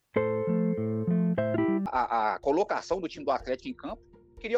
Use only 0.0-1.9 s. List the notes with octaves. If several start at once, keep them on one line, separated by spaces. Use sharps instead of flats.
A2 A4 C5
F3 A3
A2
F3 A3
A2 C5 E5
F4
E4 G4
G3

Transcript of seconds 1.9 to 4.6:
a, a colocação do time do Atlético em campo. Queria